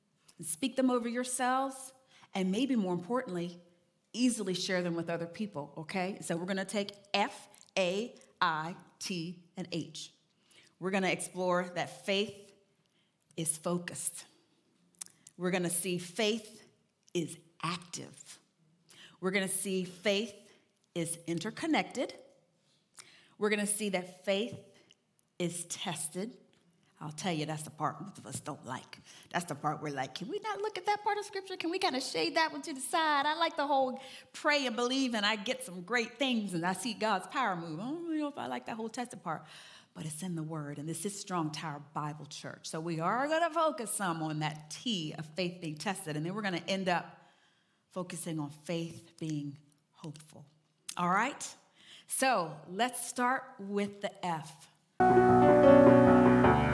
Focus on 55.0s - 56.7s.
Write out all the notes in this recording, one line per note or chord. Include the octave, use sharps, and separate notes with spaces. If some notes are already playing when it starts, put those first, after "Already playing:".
Already playing: B1 F#4
B2
F#4
B1
D4
B2
C#4
B1 D4
B2
B1
B2
D2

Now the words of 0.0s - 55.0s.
and speak them over yourselves, and maybe more importantly, easily share them with other people, okay? So we're gonna take F, A, I, T, and H we're going to explore that faith is focused. We're going to see faith is active. We're going to see faith is interconnected. We're going to see that faith is tested. I'll tell you, that's the part most of us don't like. That's the part we're like, can we not look at that part of scripture? Can we kind of shade that one to the side? I like the whole pray and believe, and I get some great things, and I see God's power move. I don't really know if I like that whole tested part but it's in the Word. And this is Strong Tower Bible Church. So we are going to focus some on that T of faith being tested. And then we're going to end up focusing on faith being hopeful. All right? So let's start with the F.